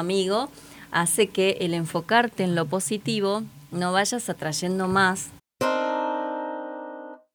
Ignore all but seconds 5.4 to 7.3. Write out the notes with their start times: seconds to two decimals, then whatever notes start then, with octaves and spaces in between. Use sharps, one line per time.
5.61 C4 D4 D#4 A#4